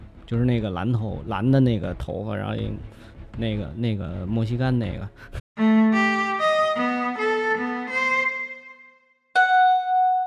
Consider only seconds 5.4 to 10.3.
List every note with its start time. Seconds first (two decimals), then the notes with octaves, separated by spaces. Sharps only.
5.58 A3
5.93 G4
6.40 D#5
6.76 B3
7.18 A4
7.58 B3
7.90 C5
9.36 F#5